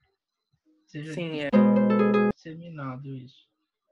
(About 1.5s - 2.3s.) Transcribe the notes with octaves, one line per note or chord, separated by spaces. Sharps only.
B2 G#3 B3 C5
C5
A4
G#4
G#4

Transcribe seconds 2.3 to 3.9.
disseminado é. isso.